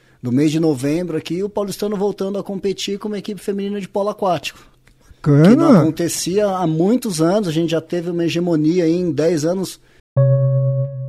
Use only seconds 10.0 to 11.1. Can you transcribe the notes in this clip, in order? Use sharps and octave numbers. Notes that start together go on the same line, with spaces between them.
C3 C#5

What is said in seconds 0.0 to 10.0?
do mês de novembro aqui, o paulistano voltando a competir com uma equipe feminina de polo aquático. que não Bacana. acontecia há muitos anos. A gente já teve uma hegemonia aí em 10 anos.